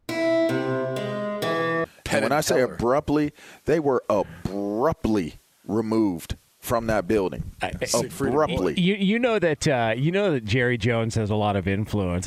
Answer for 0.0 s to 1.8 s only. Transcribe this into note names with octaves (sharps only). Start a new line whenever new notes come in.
E4
C3
G#3
E3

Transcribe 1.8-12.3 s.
And when I say Teller. abruptly, they were abruptly removed from that building. Abruptly. You you know that uh, you know that Jerry Jones has a lot of influence.